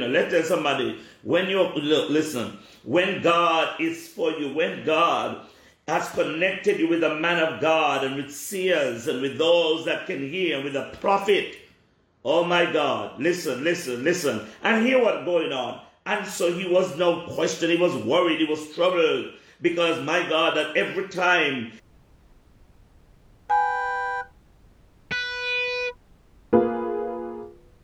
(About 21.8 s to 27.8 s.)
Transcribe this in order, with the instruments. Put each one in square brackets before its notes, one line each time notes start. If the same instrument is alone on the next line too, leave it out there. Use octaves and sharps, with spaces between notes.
[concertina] B4 G5 [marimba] G#5
[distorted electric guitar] B4
[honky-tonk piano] A#3 F4 G#4 B4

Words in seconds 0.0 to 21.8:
know. Let tell somebody, when you look, listen, when God is for you, when God has connected you with a man of God and with seers and with those that can hear, with a prophet. Oh my God, listen, listen, listen, and hear what's going on. And so he was no question, he was worried, he was troubled because my God, that every time